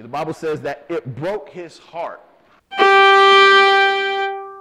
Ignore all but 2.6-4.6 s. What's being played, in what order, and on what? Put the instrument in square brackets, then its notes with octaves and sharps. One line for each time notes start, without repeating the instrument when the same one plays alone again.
[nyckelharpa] G4 G5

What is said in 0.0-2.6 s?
The Bible says that it broke his heart.